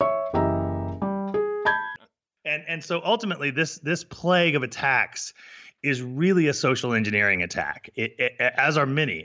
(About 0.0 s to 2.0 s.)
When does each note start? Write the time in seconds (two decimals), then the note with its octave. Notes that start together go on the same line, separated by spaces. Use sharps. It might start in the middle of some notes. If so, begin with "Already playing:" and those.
0.01 C#5 E5 C#6
0.33 F#1 E3 G4 D#5 E5 A#5
1.02 G3
1.34 G#4
1.65 A5 B5 G6 G#6